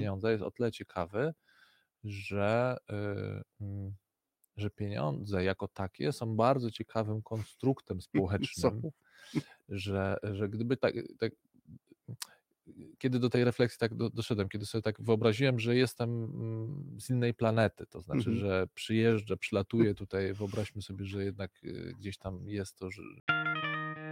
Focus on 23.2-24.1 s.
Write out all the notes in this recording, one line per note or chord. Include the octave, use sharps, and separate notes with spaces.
D#3 F5
F5
D#5
D#3 D5
D#5
D#3